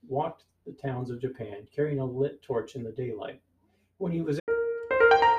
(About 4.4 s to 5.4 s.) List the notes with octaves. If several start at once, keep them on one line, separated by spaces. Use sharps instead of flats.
A#4
C5
A#4
G5
A#5